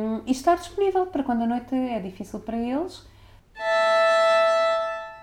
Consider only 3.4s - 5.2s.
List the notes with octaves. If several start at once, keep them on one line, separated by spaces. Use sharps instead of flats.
E5 A5